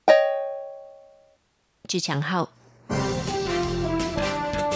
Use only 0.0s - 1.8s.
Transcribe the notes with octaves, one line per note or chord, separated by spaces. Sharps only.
C#5 D#5 G5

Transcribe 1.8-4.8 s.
chưa chặn hậu.